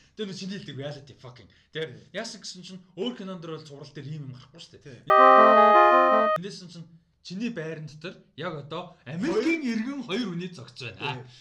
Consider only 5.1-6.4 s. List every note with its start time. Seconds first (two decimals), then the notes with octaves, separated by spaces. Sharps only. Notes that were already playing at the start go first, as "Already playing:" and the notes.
Already playing: G4 D#5
5.18 C4
5.37 A3
5.56 G#4
5.74 F4
5.92 C4
6.11 A3